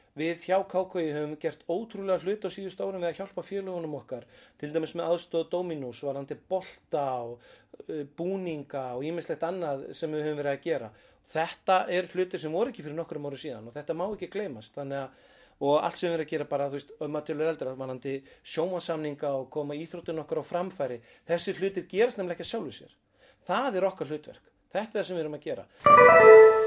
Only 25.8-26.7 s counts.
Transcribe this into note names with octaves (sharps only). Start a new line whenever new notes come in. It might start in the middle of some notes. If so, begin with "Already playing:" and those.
D5
B4
E5
A4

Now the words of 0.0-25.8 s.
Við hjá KKI höfum gert ótrúlega hlut á síðust árum við að hjálpa félagunum okkar, til dæmis með aðstóð Dominus, varandi bolta og uh, búninga og ímislegt annað sem við höfum verið að gera. Þetta er hlutir sem voru ekki fyrir nokkrum áru síðan og þetta má ekki gleymast. Að, og allt sem við erum að gera bara, þú veist, um að tilur eldra, varandi sjómasamninga og koma íþróttun okkar á framfæri, þessi hlutir gerast nefnilega sjálfu sér. Það er okkar hlutverk. Þetta er það sem við erum að gera.